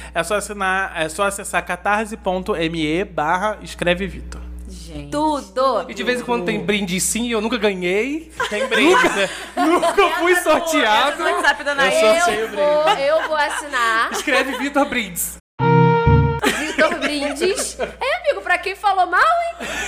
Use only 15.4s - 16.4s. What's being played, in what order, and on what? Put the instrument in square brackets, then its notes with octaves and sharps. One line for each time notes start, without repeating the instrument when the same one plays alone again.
[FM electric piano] C3 E3 [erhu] A#4
[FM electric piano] D#2 A2 C#3